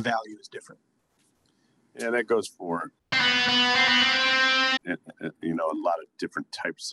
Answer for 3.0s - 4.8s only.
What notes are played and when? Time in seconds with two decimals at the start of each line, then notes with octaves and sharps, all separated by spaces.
3.13 C4
3.21 B3
3.49 B3
3.76 C4
3.88 B3
4.01 C4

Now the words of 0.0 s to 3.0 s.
value is different. Yeah, that goes for